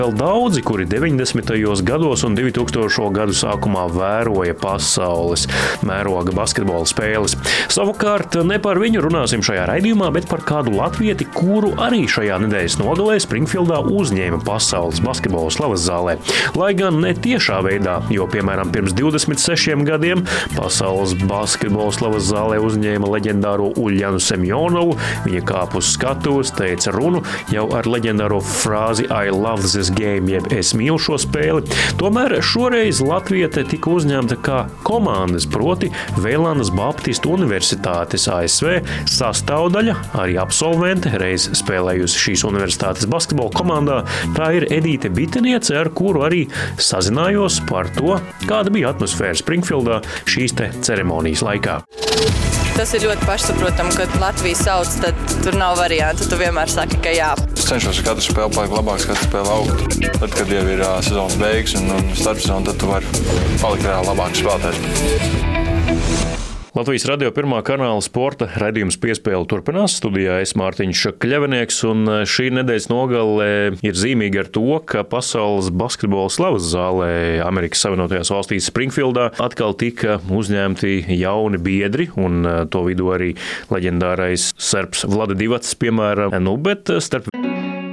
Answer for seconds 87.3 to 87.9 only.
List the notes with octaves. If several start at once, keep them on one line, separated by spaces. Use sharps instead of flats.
B3
F#3 C#4
C#4